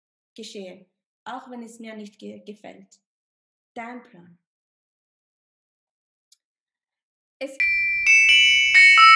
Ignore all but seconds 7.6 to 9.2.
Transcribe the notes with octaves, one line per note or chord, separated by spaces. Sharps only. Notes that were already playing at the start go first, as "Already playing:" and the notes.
Already playing: B6 D7
C#7 E7
D7 F#7
A#6 C#7
E6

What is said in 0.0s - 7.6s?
geschehe, auch wenn es mir nicht ge gefällt. Dein Plan. Es